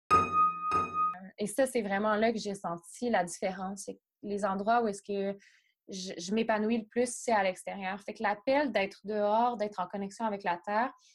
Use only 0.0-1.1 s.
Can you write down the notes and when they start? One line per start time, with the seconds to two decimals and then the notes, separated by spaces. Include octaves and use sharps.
0.11 D#6
0.71 D#6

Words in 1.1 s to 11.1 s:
et ça, c'est vraiment là que j'ai senti la différence. Les endroits où est-ce que je, m'épanouis le plus, c'est à l'extérieur. Fait que l'appel d'être dehors, d'être en connexion avec la terre,